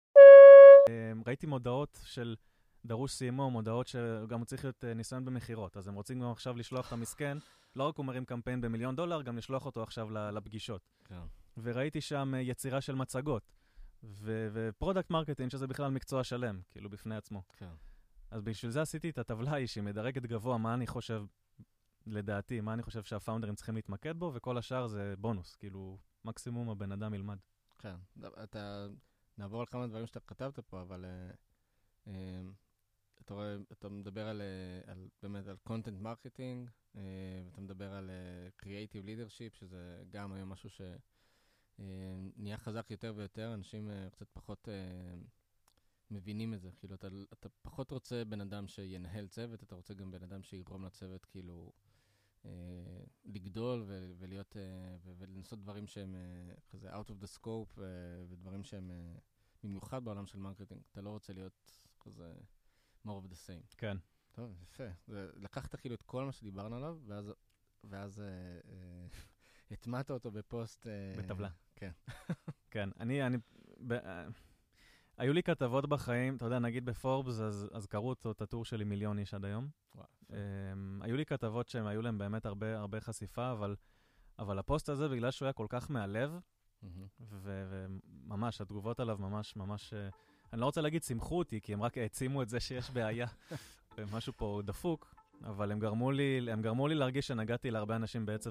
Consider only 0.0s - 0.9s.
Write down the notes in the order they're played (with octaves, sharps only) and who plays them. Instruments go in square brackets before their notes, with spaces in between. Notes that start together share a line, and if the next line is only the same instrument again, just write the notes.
[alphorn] C#5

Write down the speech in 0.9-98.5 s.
ראיתי מודעות של דרוש CMO, מודעות שגם הוא צריך להיות uh, ניסיון במכירות. אז הם רוצים גם עכשיו לשלוח את המסכן, לא רק הוא מרים קמפיין במיליון דולר, גם לשלוח אותו עכשיו לפגישות. כן. וראיתי שם אה, יצירה של מצגות. ו product marketing, שזה בכלל מקצוע שלם, כאילו, בפני עצמו. כן. אז בשביל זה עשיתי את הטבלה ההיא, שהיא מדרגת גבוה, מה אני חושב, לדעתי, מה אני חושב שהפאונדרים צריכים להתמקד בו, וכל השאר זה בונוס, כאילו, מקסימום הבן אדם ילמד. כן, אתה, נעבור על כמה דברים שאתה כתבת פה, אבל uh, uh, אתה רואה, אתה מדבר על, uh, על באמת, על content marketing, uh, ואתה מדבר על uh, creative leadership, שזה גם היום משהו ש... אה, נהיה חזק יותר ויותר, אנשים אה, קצת פחות אה, מבינים את זה. כאילו, אתה, אתה פחות רוצה בן אדם שינהל צוות, אתה רוצה גם בן אדם שיגרום לצוות, כאילו, לגדול ו- ולהיות, ו- ולנסות דברים שהם כזה out of the scope ו- ודברים שהם במיוחד בעולם של marketing. אתה לא רוצה להיות כזה more of the same. כן. טוב, יפה. לקחת כאילו את כל מה שדיברנו עליו, ואז, ואז אה, אה, הטמעת אותו בפוסט... אה, בטבלה. כן. כן, אני, אני, היו לי כתבות בחיים, אתה יודע, נגיד בפורבס, אז, אז קראו את הטור שלי מיליון איש עד היום. וואו. אממ, היו לי כתבות שהן היו להן באמת הרבה, הרבה חשיפה, אבל, אבל הפוסט הזה, בגלל שהוא היה כל כך מהלב, mm-hmm. וממש, התגובות עליו ממש, ממש, uh, אני לא רוצה להגיד שימחו אותי, כי הם רק העצימו את זה שיש בעיה, ומשהו פה דפוק, אבל הם גרמו לי, הם גרמו לי להרגיש שנגעתי להרבה אנשים בעצב